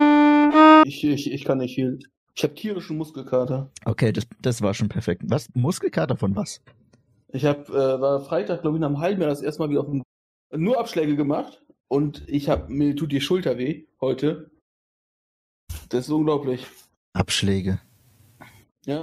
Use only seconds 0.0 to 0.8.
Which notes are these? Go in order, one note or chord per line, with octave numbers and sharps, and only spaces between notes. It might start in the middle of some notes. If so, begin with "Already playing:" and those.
Already playing: D4
D#4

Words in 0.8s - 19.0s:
ich, ich, ich kann nicht viel. Ich habe tierischen Muskelkater. Okay, das, das war schon perfekt. Was? Muskelkater von was? Ich habe äh, war Freitag, glaube ich, halben Jahr das erste Mal wieder auf dem, nur Abschläge gemacht und ich habe mir tut die Schulter weh heute. Das ist unglaublich. Abschläge. Ja.